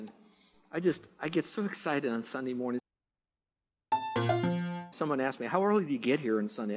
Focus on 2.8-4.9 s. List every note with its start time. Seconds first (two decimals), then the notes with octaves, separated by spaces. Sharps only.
3.92 A5
4.16 A#2
4.29 F4
4.43 F3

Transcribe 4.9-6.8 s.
Someone asked me, how early do you get here on Sunday?